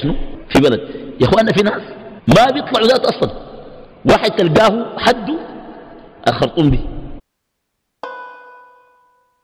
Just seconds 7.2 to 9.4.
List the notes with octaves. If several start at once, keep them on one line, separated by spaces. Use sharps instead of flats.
B4 C5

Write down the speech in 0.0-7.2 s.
شنو؟ في بلد. يا اخوانا في ناس ما بيطلعوا ذات أصلا. واحد تلقاه حده الخرطوم دي